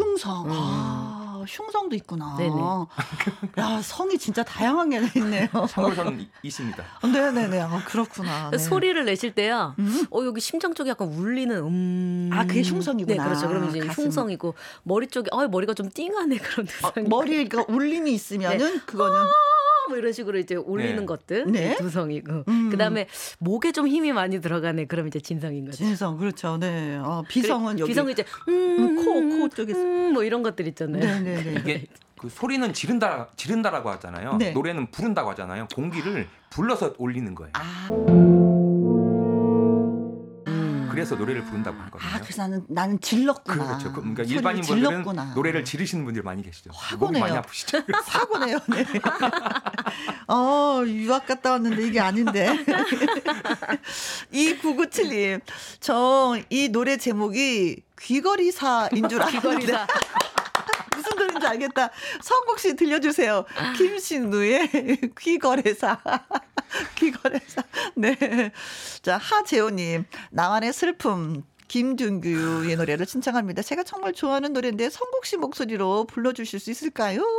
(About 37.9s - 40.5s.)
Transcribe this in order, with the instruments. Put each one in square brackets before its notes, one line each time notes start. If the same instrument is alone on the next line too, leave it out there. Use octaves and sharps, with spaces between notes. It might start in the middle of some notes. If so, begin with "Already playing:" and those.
Already playing: [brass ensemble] E2 E3 A3
[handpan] F3
[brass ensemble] A2 E3 A#3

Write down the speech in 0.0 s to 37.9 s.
흉성. 음. 아, 흉성도 있구나. 네네. 야, 성이 진짜 다양하게 있네요. 참고로 저는 있습니다. 네네네. 아, 그렇구나. 네. 소리를 내실 때야, 음? 어, 여기 심장 쪽에 약간 울리는 음. 아, 그게 흉성이구나. 네, 그렇죠. 그러면 이제 가슴. 흉성이고, 머리 쪽에, 어, 머리가 좀 띵하네. 그런 두성. 어, 머리가 울림이 있으면은, 네. 그거는. 아~ 뭐 이런 식으로 이제 올리는 네. 것들 네. 두성이고 음. 그다음에 목에 좀 힘이 많이 들어가네 그럼 이제 진성인 거죠. 진성 그렇죠. 네. 어, 비성은 여기 비성은 이제 음, 코, 코 쪽에서 음, 뭐 이런 것들 있잖아요. 네 네네. 네, 네. 이게 그 소리는 지른다 지른다라고 하잖아요. 네. 노래는 부른다고 하잖아요. 공기를 불러서 올리는 거예요. 아.